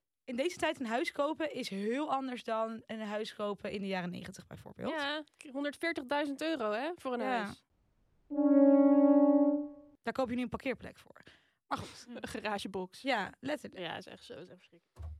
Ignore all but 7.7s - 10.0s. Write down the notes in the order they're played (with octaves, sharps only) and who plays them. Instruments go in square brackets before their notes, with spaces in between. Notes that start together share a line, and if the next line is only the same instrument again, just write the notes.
[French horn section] C#4 [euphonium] D4